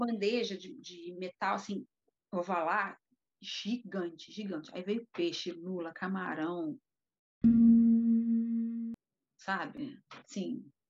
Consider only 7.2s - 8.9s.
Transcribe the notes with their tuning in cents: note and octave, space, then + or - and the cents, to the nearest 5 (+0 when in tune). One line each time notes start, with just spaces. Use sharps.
A#3 -25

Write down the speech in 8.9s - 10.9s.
sabe? Sim,